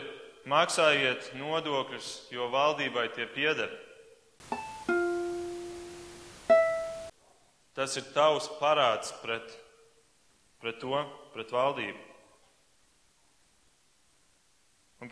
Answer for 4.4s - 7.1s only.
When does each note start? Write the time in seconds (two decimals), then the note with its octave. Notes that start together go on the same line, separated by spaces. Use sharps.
4.52 A5
4.89 F4
6.50 E5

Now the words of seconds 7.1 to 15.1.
tas ir tavs parāds pret, pret to, pret valdību. Un,